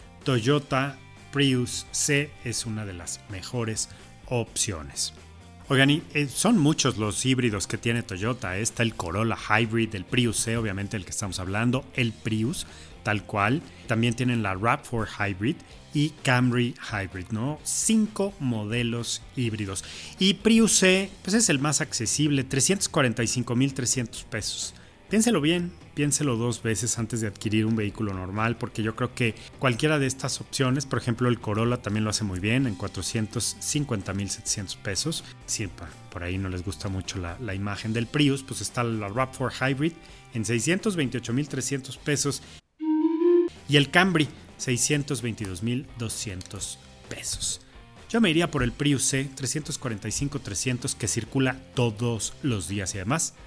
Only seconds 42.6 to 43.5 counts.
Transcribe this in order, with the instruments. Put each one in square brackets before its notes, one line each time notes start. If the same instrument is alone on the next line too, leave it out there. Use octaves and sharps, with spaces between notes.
[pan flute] D#4
E4
F4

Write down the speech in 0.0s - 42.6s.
Toyota Prius C es una de las mejores opciones. Oigan, y eh, son muchos los híbridos que tiene Toyota. Está el Corolla Hybrid, el Prius C, obviamente el que estamos hablando, el Prius, tal cual. También tienen la RAV4 Hybrid y Camry Hybrid, ¿no? Cinco modelos híbridos. Y Prius C, pues es el más accesible, 345.300 pesos. Piénselo bien, piénselo dos veces antes de adquirir un vehículo normal, porque yo creo que cualquiera de estas opciones, por ejemplo el Corolla también lo hace muy bien, en 450.700 pesos. Si por ahí no les gusta mucho la, imagen del Prius, pues está la RAV4 Hybrid en 628.300 pesos